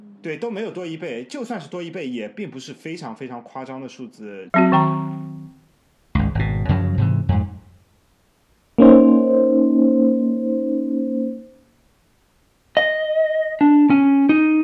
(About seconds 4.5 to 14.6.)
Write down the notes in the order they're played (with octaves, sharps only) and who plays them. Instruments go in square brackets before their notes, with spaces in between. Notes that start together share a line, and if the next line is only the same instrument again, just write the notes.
[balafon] F#3 C4 F#4
D#3 G5 A#5
[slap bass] G#1 C#2
G#1 B2
F#2 C#3 F3 F#3
G#2 C3 E3
F2 G#2
[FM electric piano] A#3 C#4 D#4 C5
[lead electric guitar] D#5
D4
C#4
D#4